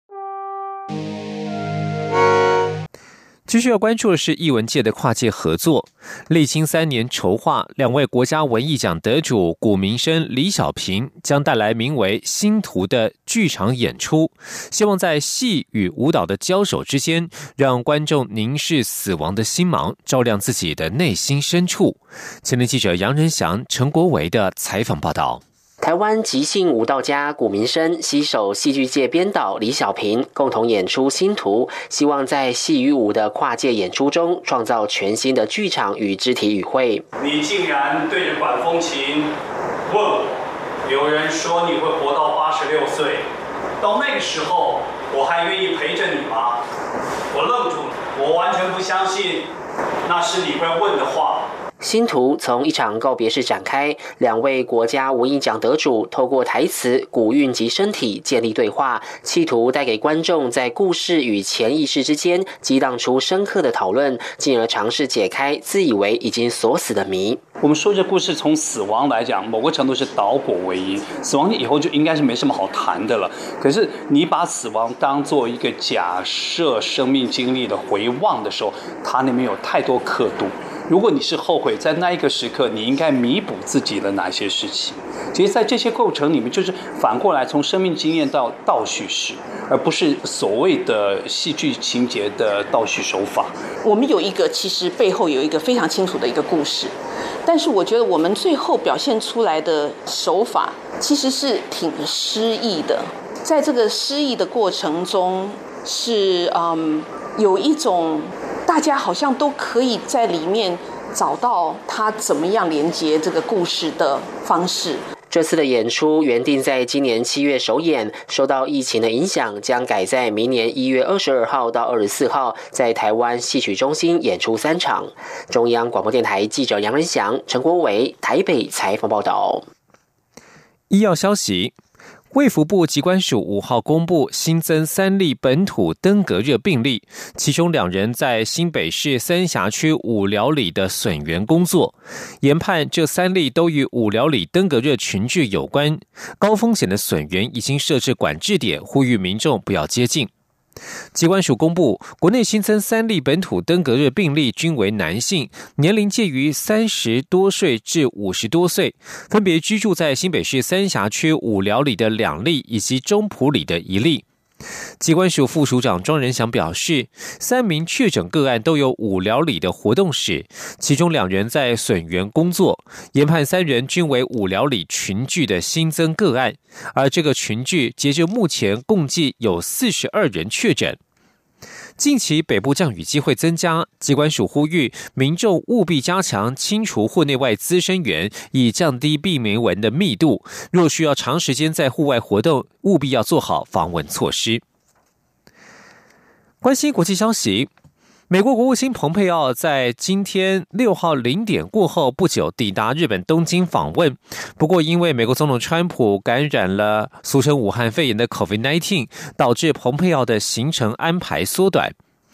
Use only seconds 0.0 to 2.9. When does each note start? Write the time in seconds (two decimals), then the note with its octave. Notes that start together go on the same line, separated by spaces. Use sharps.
0.11 G4
0.88 G#2 D#3
1.47 F5
2.11 C#4 F#4 A#4